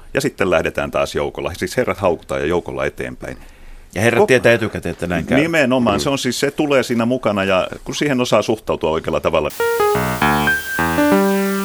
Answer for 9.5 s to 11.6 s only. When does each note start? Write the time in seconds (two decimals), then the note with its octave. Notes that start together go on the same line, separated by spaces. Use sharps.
9.60 A#4
9.80 G#4
9.95 B1
10.22 D2
10.47 G6
10.78 E2
10.98 D4
11.12 G3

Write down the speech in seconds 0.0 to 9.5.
ja sitten lähdetään taas joukolla. Siis herrat haukutaan ja joukolla eteenpäin. Ja herrat Kok- tietää etukäteen, että näin käy. Nimenomaan, se on siis, se tulee siinä mukana ja kun siihen osaa suhtautua oikealla tavalla,